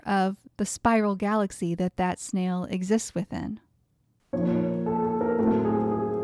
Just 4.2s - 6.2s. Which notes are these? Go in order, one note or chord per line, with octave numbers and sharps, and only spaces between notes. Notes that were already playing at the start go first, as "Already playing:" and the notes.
A#2 F3 A#3 D#4 C#5
A4
A4
A#4
A2 F#3 A3 C4 A4
G#4
G#4